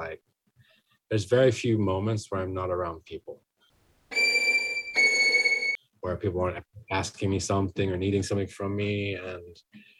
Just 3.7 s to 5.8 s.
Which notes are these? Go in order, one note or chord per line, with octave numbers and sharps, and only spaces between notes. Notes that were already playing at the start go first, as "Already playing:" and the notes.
D7
C#7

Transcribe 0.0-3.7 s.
like there's very few moments where i'm not around people